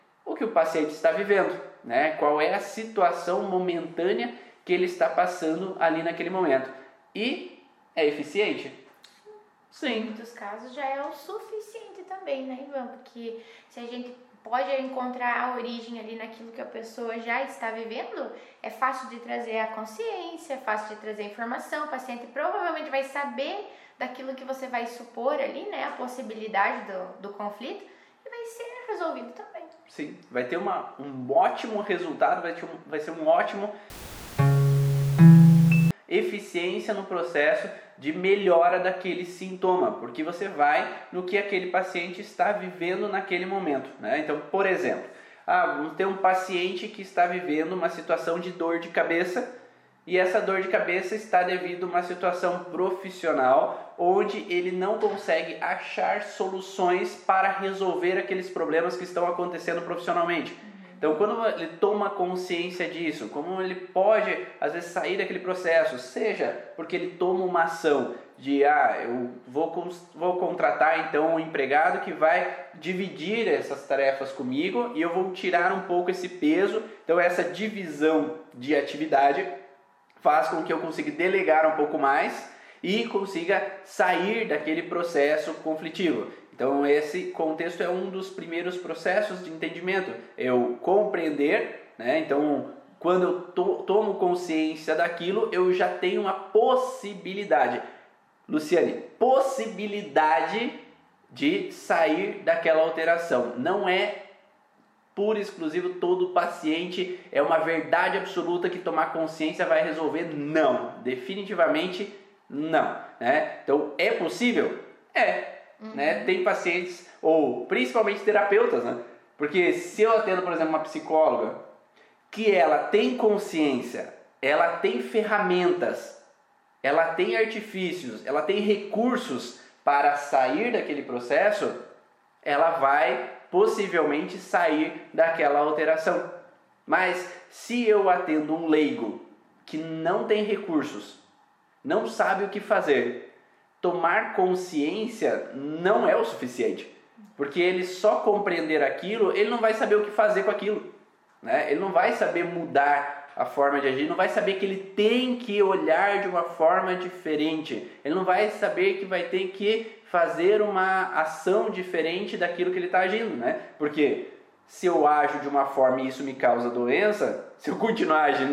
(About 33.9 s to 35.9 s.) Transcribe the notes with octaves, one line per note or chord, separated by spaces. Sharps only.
C#3
E3
E7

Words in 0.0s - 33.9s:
O que o paciente está vivendo né? Qual é a situação momentânea que ele está passando ali naquele momento? E é eficiente? Sim. Em muitos casos já é o suficiente também, né, Ivan? Porque se a gente pode encontrar a origem ali naquilo que a pessoa já está vivendo, é fácil de trazer a consciência, é fácil de trazer a informação, o paciente provavelmente vai saber daquilo que você vai supor ali, né, a possibilidade do, do conflito, e vai ser resolvido também. Sim, vai ter uma, um ótimo resultado, vai, ter um, vai ser um ótimo